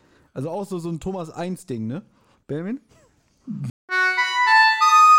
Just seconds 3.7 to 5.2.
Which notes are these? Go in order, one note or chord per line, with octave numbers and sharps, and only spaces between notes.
F#4
B5
A5
D#6